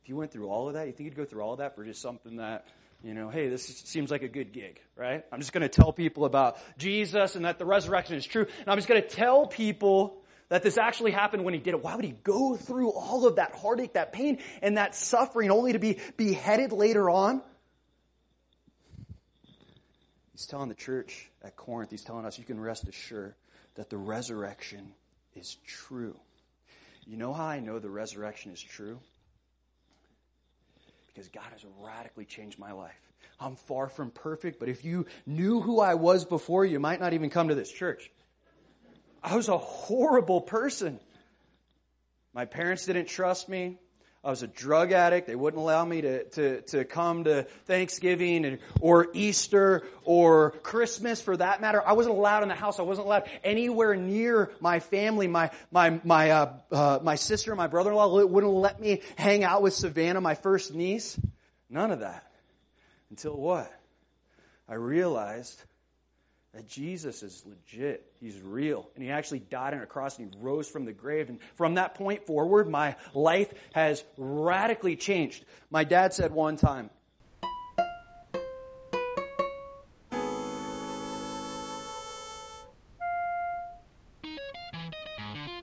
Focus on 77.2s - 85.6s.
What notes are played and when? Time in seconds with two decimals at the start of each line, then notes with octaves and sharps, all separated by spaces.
77.43 B5
77.78 F5
78.34 C5
78.93 B4
79.17 C#5
79.39 C#5
80.12 G#1 B3 G#4 A4 B4 C#5 A5
83.01 F5
84.24 D#4
84.37 C#5
84.55 F5
84.73 E3
84.93 D#5
85.06 D#5
85.18 G#2
85.35 D3
85.47 F4